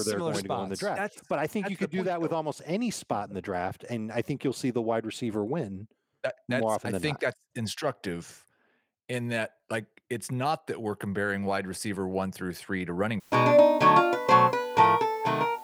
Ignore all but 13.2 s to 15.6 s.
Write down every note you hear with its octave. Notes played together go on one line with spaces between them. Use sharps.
B2 G#3 D#4
D4
D#4
D3 F#3 A3 D#4
F4
B4
B2 F#3 A3 C5
B4
A2 F3 A3 A#4
A4
C3 D#3 F#3 A3
A#4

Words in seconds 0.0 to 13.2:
they're similar going to go in the draft. That's- but I think you could do point, that with though. almost any spot in the draft, and I think you'll see the wide receiver win. that, more that's, often I than think not. that's instructive in that like it's not that we're comparing wide receiver one through three to running